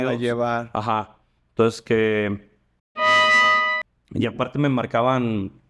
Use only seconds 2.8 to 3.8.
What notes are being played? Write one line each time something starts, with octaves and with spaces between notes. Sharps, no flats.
D#5 B5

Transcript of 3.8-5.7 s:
Y aparte me marcaban